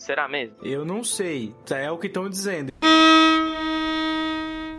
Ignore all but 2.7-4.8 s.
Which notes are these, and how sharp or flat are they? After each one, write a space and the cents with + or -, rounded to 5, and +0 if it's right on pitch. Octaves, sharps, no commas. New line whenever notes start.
D#4 +45
D#4 +25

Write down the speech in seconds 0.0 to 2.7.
Será mesmo? Eu não sei. É o que estão dizendo.